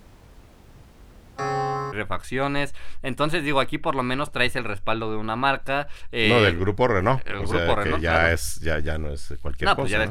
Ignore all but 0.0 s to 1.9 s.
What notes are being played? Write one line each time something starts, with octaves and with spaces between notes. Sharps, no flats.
C#3 C4